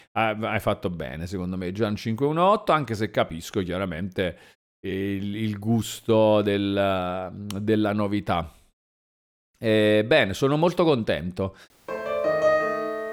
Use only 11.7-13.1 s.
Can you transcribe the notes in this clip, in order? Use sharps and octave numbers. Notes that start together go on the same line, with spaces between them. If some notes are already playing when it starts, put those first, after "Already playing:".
A3 C5
D5
D#3 D#5
D#5
A3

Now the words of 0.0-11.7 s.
Ah, hai fatto bene, secondo me, Gian 518, anche se capisco chiaramente il, il gusto del, della novità. Eh, bene, sono molto contento.